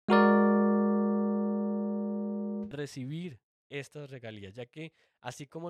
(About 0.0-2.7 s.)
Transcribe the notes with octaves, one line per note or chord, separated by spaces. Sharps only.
G#3 F#4 A#4 D5